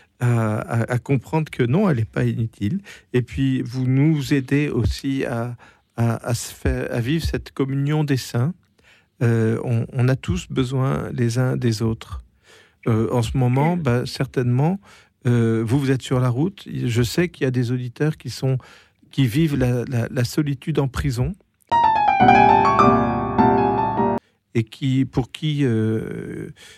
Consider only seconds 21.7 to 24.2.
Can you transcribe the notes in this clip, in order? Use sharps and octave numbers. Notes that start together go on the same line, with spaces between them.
A#5
A5
G#5
G5
C2 A#2 G3 F#5
G5
G#5
A5
C#6
C2 A#2 G3 D6
C2 A#2 G3 A5
G#5
A5
A#2 G3 A#5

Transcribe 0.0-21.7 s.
à, à- à comprendre que non, elle n'est pas inutile. Et puis vous nous aidez aussi à, à, à se faire, à vivre cette communion des saints. Euh, on, on a tous besoin les uns des autres. Euh, en ce moment, bah, certainement, euh, vous, vous êtes sur la route. Je sais qu'il y a des auditeurs qui sont qui vivent la, la- la solitude en prison